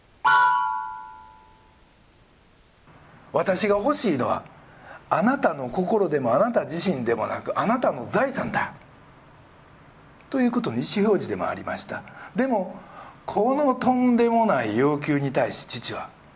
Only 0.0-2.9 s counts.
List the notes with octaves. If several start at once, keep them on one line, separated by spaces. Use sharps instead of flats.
A5 B5 C#6 F6 F#6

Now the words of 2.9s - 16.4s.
私が欲しいのはあなたの心でもあなた自身でもなくあなたの財産だということの意思表示でもありました。でもこのとんでもない要求に対し父は